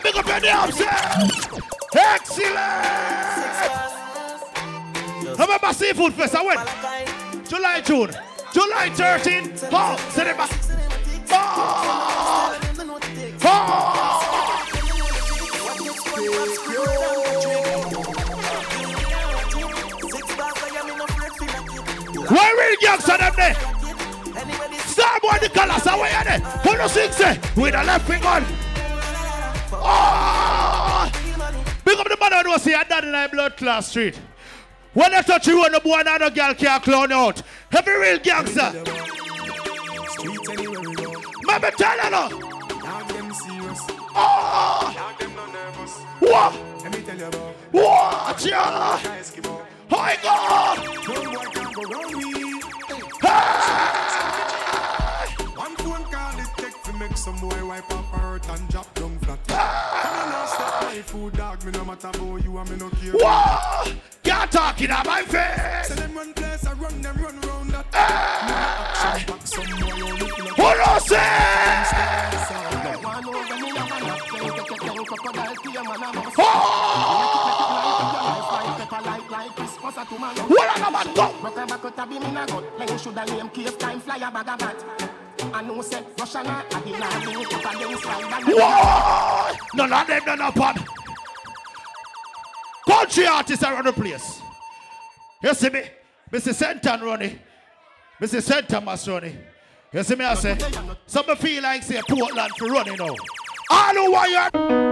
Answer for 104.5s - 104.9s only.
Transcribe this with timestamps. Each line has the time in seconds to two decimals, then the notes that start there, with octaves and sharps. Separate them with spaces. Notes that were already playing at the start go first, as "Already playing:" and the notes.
104.54 D#4
104.69 B3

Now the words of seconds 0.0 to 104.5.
big up your name, sir. Excellent. Remember Seafood Fest, I went. July, June. July 13. Oh, send Gangs are them there? Star boy the colors are where they? Who no sing say? With a left wing on. Oh! Big up the man who say dad in a blood class street. When they touch you on the boy and girl can't clown out. Every real gangster. Maybe tell serious. Oh! What? Let me tell you about Watch ya! Hi God! One phone call it take to make some boy wipe up her hurt and drop down flat. Come on, now stop my food, dog. Me no matter about you and me no care. Whoa! Can't talk in my face! Say them run place, I run them run round that. Eh! Hey! Back some boy only feel like- Who knows say? One What a man go? Rock a back out a beam in a gut. Like you shoulda name cave time fly a bag of bat. I know say Russian a the land thing it up against slide and Whoa! None of them none of bad. Country artists around the place. You see me? Mr. Senton Ronnie. Mr. Senton must Ronnie. You see me I say? Some feel like say Portland for running now. All who want your